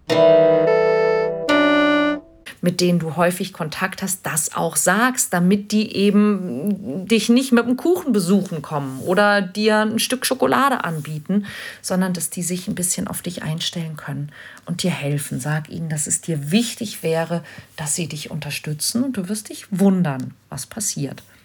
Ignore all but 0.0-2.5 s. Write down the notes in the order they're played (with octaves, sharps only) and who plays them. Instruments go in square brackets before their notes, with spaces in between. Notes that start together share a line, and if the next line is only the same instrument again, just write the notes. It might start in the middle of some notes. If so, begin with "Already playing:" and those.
[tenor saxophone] D#3 [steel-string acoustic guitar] E3 G3
[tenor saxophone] A4
[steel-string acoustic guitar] F#2 [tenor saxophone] D4